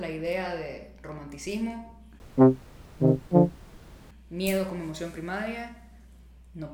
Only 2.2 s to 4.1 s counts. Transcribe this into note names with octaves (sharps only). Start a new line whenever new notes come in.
C3
C3 D#3
D3 F3